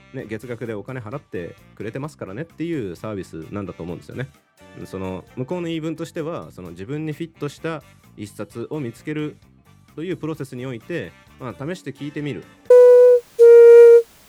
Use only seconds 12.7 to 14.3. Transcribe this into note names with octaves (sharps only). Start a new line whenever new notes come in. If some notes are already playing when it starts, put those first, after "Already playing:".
Already playing: B4
A#4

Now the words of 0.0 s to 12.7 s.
ね月額でお金払ってくれてますからねっていうサービスなんだと思うんですよね。その向こうの言い分としてはその自分にフィットした一冊を見つけるというプロセスにおいて、まあ、試して聞いてみる。